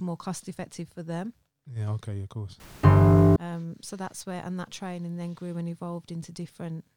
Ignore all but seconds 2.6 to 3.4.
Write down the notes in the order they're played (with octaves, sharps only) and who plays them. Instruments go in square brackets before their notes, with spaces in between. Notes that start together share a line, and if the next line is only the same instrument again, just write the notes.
[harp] G1 G2 E3 C6